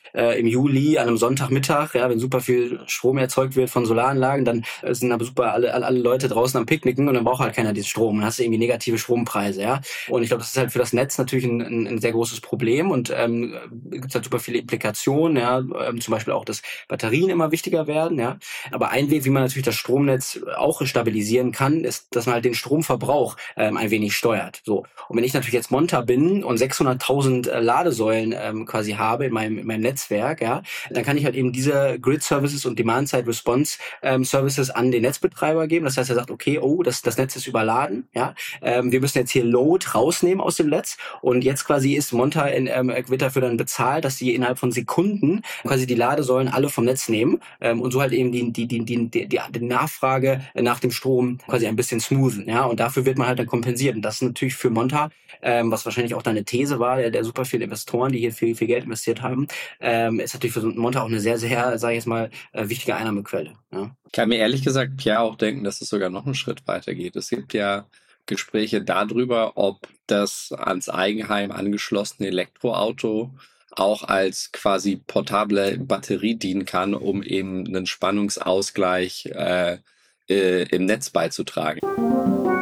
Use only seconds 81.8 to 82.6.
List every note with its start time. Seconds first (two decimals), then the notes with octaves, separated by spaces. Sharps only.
81.83 G4
81.98 A#3
82.10 C4
82.26 G3
82.45 F#4